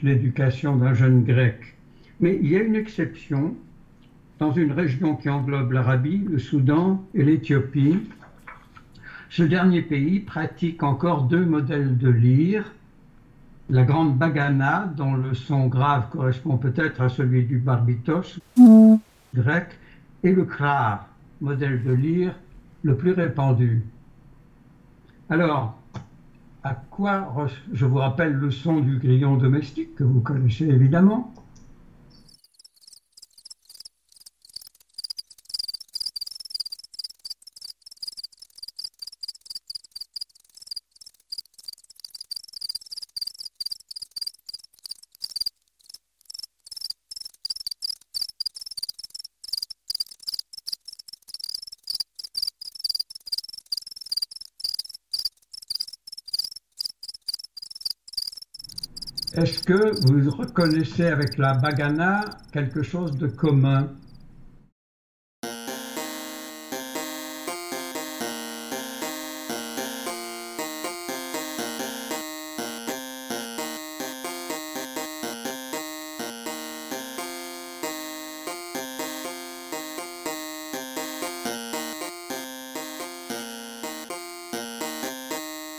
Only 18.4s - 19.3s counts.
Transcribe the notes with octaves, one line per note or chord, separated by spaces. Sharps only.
B3
A3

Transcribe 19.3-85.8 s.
grec, et le krar, modèle de lyre le plus répandu. Alors, à quoi je vous rappelle le son du grillon domestique que vous connaissez évidemment Est-ce que vous reconnaissez avec la bagana quelque chose de commun